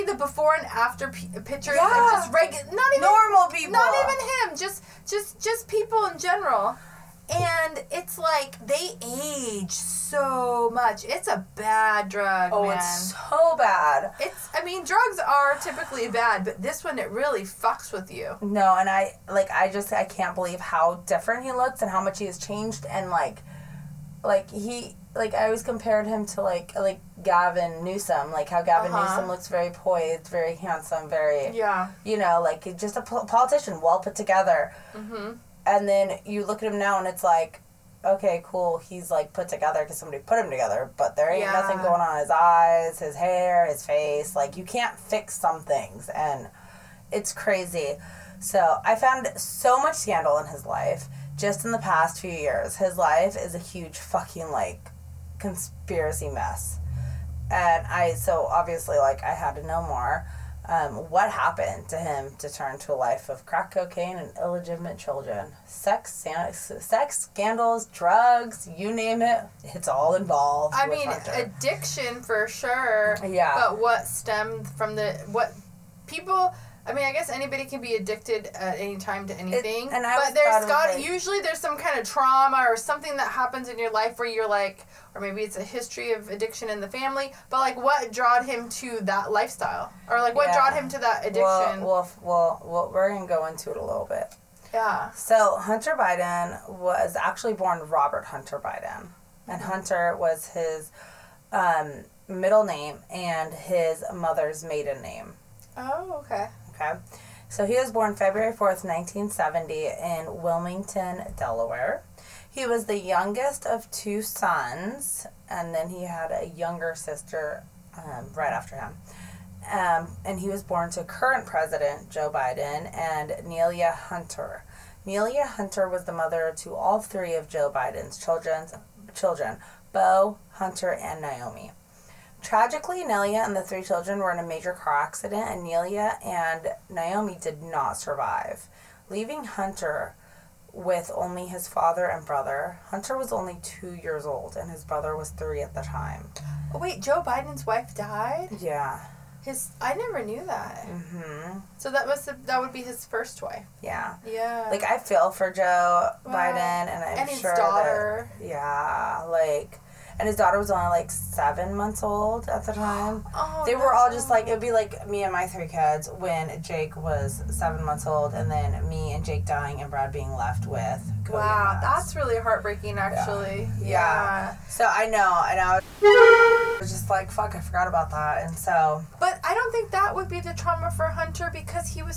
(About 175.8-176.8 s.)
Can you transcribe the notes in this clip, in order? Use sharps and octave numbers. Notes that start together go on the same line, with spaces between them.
G#4
B5
B4
A#4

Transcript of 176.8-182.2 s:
was just like, "Fuck, I forgot about that." And so But I don't think that would be the trauma for Hunter because he was